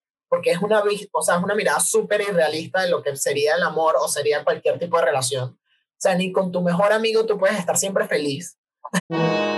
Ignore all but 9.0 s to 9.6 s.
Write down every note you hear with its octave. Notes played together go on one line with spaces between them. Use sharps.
A#2 E3 G#3 D#4 F#4